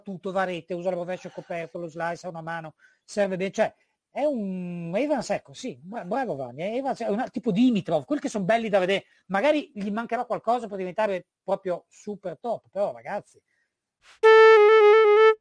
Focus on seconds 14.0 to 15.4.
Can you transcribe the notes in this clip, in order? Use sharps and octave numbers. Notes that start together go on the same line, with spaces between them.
A4
G#4
A4
G#4
A4
G#4
A4